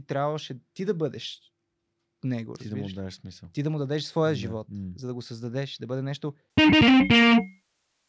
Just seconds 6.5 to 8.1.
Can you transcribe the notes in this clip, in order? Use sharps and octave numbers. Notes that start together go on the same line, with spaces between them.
D#4
D#4
A#3
C4
A#3